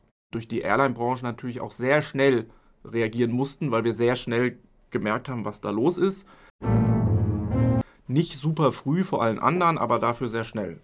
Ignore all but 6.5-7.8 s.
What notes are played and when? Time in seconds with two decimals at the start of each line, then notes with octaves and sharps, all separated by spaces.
6.62 A1 A#2 G3 A3
7.02 F2 G#2
7.49 G#1 D#2 A#2 C4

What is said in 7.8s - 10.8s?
Nicht super früh vor allen anderen, aber dafür sehr schnell.